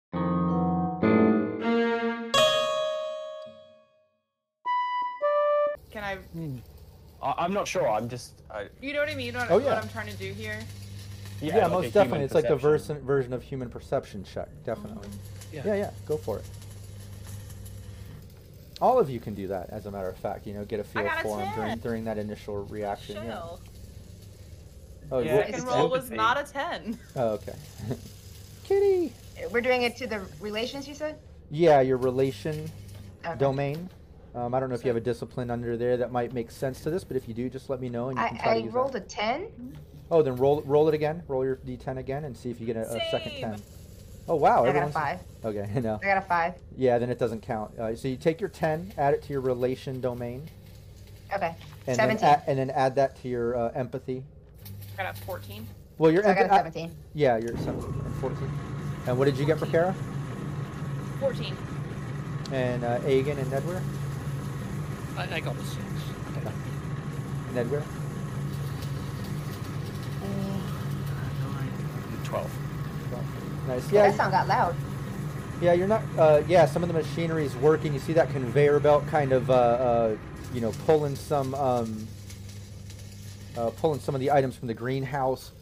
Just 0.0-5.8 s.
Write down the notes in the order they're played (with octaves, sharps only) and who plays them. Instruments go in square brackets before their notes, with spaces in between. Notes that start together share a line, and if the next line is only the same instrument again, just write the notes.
[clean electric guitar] F2 D#3 [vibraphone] E4
[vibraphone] E4 B4 F#5
[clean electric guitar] F#2 G#3 D4 [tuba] A2 [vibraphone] D#4 G4 B4
[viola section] A#3
[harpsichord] C#5 D#5
[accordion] B5
D5